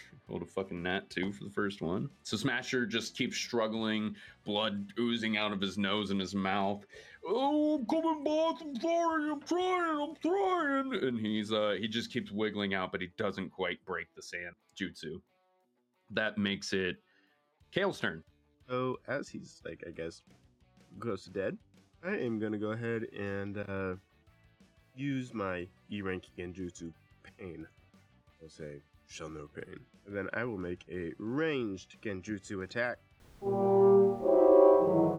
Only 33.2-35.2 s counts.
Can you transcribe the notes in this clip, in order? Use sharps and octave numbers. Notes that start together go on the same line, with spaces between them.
A#2 G3 G4
D#4 E4 F#4 G4 C5 C#5
G#2 D#3 E3 F#3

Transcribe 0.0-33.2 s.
Rolled a fucking nat two for the first one. So Smasher just keeps struggling, blood oozing out of his nose and his mouth. Oh, I'm coming, boss. I'm sorry. I'm trying. I'm trying. And he's uh he just keeps wiggling out, but he doesn't quite break the sand jutsu. That makes it Kayle's turn. So as he's like, I guess, close to dead, I am gonna go ahead and uh, use my E rank genjutsu pain. I'll say shall no pain, and then I will make a ranged genjutsu attack.